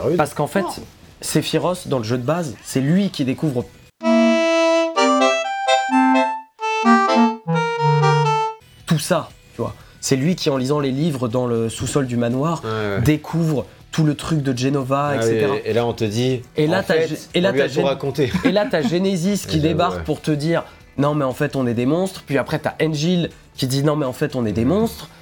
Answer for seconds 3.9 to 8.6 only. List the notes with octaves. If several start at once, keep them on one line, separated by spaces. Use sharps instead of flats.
A#3 E4
C4 G4 A#4 D5
G4 C5 E5
G5
C5 E5 G5
C4 A5
C5 E5 A5
A4
A#3 G4
C4 E4 A4
A#3
E3
A#4
D3 A#4
G4 A#4
A4